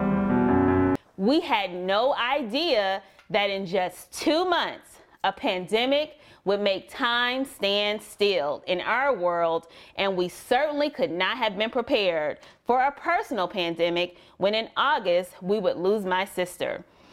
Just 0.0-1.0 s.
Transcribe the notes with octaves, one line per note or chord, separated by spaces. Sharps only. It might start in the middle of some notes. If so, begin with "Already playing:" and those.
Already playing: E2 G3 C5
E2
B2
F#2
F#2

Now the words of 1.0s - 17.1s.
We had no idea that in just two months, a pandemic would make time stand still in our world, and we certainly could not have been prepared for a personal pandemic when in August we would lose my sister.